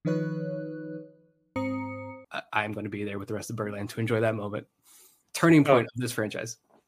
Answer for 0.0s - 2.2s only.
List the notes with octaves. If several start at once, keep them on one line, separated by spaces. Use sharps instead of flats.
D#3 F3 D#4 B4 C#5 F#6
G#2 C4 C5 A#5 D#6 C#7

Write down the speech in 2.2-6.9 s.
I'm going to be there with the rest of Birdland to enjoy that moment. Turning oh. point oh. of this franchise.